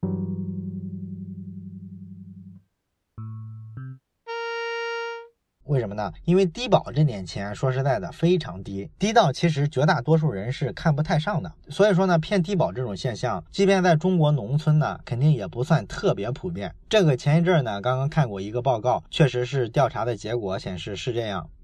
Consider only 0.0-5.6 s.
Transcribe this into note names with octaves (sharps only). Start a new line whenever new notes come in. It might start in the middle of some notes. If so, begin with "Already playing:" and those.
G2 E3 F#3 G3
A2
C3
A#4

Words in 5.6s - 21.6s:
为什么呢？因为低保这点钱，说实在的非常低，低到其实绝大多数人是看不太上的。所以说呢，骗低保这种现象，即便在中国农村呢，肯定也不算特别普遍。这个前一阵呢，刚刚看过一个报告，确实是调查的结果显示是这样。